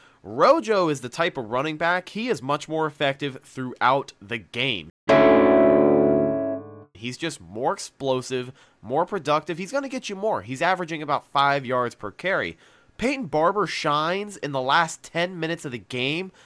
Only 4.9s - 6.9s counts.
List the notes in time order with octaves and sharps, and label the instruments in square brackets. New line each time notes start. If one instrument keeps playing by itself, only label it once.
[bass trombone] D2 [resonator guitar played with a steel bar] G#2 D3 A3 [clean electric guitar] C#4 E4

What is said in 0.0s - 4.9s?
Rojo is the type of running back, he is much more effective throughout the game.